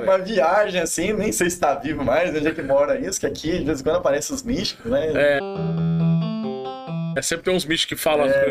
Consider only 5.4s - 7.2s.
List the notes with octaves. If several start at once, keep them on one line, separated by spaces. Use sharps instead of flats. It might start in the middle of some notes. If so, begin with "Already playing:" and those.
Already playing: G3
E2
E2
E3
A3
C3
C4
E3